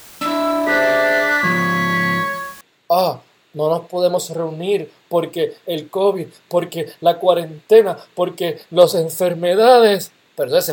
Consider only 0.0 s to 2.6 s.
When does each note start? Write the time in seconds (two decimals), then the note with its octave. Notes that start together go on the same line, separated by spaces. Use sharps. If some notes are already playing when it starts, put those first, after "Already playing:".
0.21 D4 E4 E6
0.67 D4 G#4 C5 E5 B6
1.43 G#2 F3 C#5